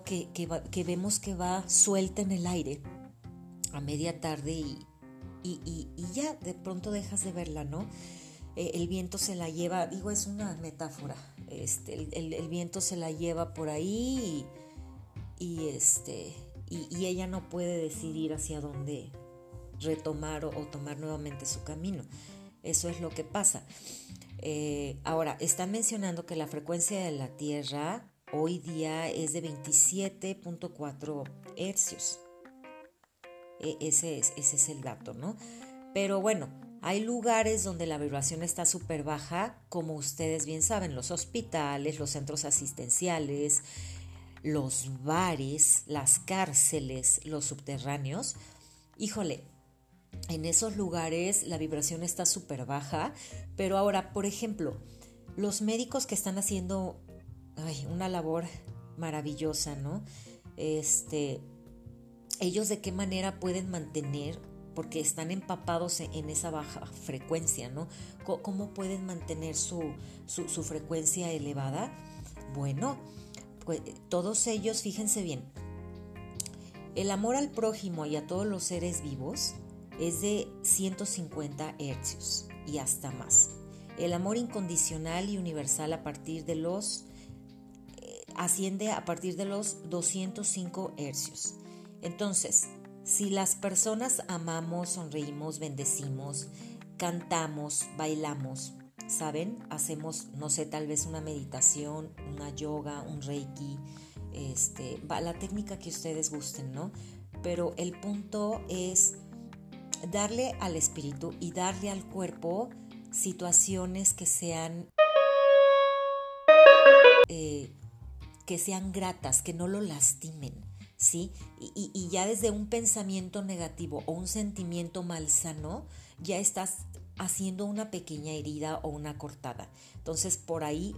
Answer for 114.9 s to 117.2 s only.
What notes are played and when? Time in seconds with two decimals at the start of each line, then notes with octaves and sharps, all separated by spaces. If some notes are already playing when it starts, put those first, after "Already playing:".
114.98 D#5
115.16 C#5
116.48 D#5
116.66 C#5
116.86 C#5
117.04 B4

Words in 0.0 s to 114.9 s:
Que, que, vemos que va suelta en el aire a media tarde y, y, ya de pronto dejas de verla, ¿no? Eh, el viento se la lleva, digo, es una metáfora, este, el, viento se la lleva por ahí y, este, y, ella no puede decidir hacia dónde retomar o, tomar nuevamente su camino. Eso es lo que pasa. Eh, ahora, están mencionando que la frecuencia de la Tierra hoy día es de 27.4 hercios. E, ese es, ese es el dato, ¿no? Pero bueno, hay lugares donde la vibración está súper baja, como ustedes bien saben, los hospitales, los centros asistenciales, los bares, las cárceles, los subterráneos. Híjole, en esos lugares la vibración está súper baja, pero ahora, por ejemplo, los médicos que están haciendo una labor maravillosa, ¿no? Este, ellos de qué manera pueden mantener, porque están empapados en esa baja frecuencia, ¿no? ¿Cómo pueden mantener su, su, frecuencia elevada? Bueno, pues todos ellos, fíjense bien, el amor al prójimo y a todos los seres vivos es de 150 hercios y hasta más. El amor incondicional y universal a partir de los eh, asciende a partir de los 205 hercios. Entonces, si las personas amamos, sonreímos, bendecimos, cantamos, bailamos, ¿saben? Hacemos, no sé, tal vez una meditación, una yoga, un reiki, este, la técnica que ustedes gusten, ¿no? Pero el punto es darle al espíritu y darle al cuerpo situaciones que sean,